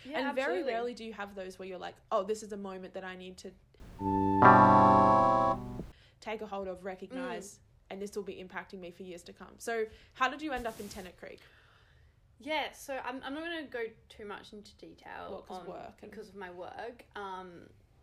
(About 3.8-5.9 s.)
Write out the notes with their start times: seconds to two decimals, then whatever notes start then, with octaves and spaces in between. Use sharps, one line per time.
4.01 G2 A5
4.42 B2 G3 C4 E4 C#5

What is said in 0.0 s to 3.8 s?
Yeah, and very rarely do you have those where you're like, oh, this is a moment that I need to